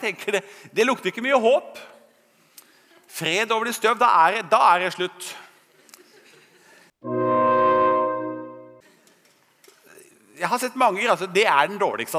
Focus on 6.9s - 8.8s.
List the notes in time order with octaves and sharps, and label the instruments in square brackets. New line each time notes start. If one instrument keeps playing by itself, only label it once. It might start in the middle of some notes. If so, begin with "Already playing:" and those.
[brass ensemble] B2 D#4 C5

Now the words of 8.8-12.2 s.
Jeg har sett mange altså, Det er den dårligste